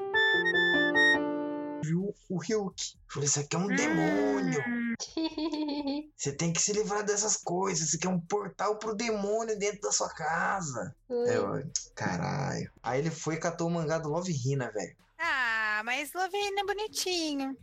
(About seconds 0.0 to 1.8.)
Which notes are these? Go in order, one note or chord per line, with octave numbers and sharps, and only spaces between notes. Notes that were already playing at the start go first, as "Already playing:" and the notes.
Already playing: G4
A4 A6
F3
A#6
F3 A6
D4
A4 A#6
D4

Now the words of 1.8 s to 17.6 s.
viu o Ryuk. Falei, isso aqui é um demônio. Hum, Você tem que se livrar dessas coisas. Isso aqui é um portal pro demônio dentro da sua casa. Eu, caralho. Aí ele foi e catou o mangá do Love Hina, velho. Ah, mas Lovina é bonitinho.